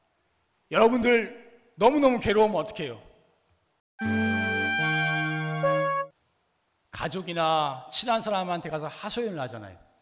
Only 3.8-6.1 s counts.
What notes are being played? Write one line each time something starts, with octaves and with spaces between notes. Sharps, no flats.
G2 A3 G5
D#3 F5 C#6
C#5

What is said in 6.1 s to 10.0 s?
가족이나 친한 사람한테 가서 하소연을 하잖아요.